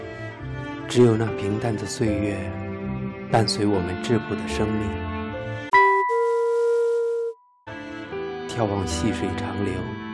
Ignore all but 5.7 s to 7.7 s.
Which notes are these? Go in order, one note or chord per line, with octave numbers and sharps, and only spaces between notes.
G4 B5 B6
A#4